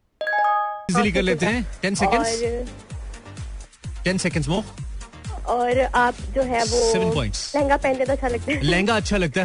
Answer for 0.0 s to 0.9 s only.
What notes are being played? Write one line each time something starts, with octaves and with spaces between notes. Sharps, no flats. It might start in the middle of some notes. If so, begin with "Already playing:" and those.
D#5
G#6
G#5
D#5
D#6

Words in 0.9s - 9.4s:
इजीली कर लेते हैं। Ten second ten second more और आप जो है वो लहंगा पहनते तो अच्छा लगता है। लहंगा अच्छा लगता है